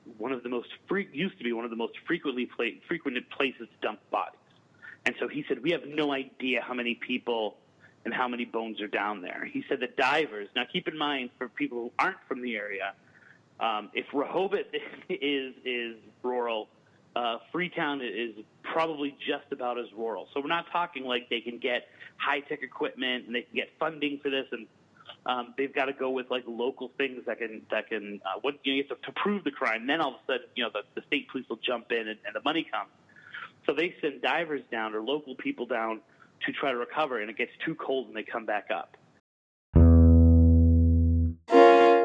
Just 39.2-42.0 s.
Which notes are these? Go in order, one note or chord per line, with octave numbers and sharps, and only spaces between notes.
E2
C#4 F4 A#4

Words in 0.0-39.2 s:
one of the most fre- used to be one of the most frequently pla- frequented places to dump bodies. And so he said, we have no idea how many people and how many bones are down there. He said that divers, now keep in mind for people who aren't from the area, um, if Rehoboth is, is rural, uh, Freetown is probably just about as rural. So we're not talking like they can get high tech equipment and they can get funding for this and um, they've got to go with like local things that can that can uh, what you, know, you have to, to prove the crime. Then all of a sudden, you know, the, the state police will jump in and, and the money comes. So they send divers down or local people down to try to recover, and it gets too cold and they come back up.